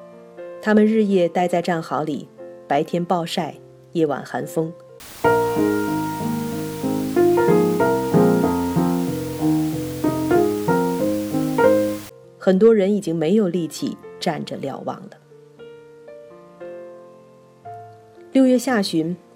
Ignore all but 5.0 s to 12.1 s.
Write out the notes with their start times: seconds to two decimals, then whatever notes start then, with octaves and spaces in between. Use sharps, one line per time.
5.24 A#1 A#4
5.56 G#2 G#3
5.87 G#1
6.20 G#2 D#3 A#3
6.52 G#1
6.83 G#2 D#3 G#3 C4
7.16 G#1 F4
7.37 A#4
7.47 G#2 F3 A#3 G#4
7.80 C2 A#4
8.12 A#2 F3 G#3 C4
8.43 F2
8.76 F3 C4
9.07 F1
9.39 D#2 D#3
9.72 F1
10.03 F2 C3 D#4
10.31 F4
10.35 G#2 G#4
10.67 F3 C4 A#4
10.99 G#2 C5
11.31 D#3 C4
11.58 A#4
11.63 G#2 C5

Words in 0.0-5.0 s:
他们日夜待在战壕里，白天暴晒，夜晚寒风，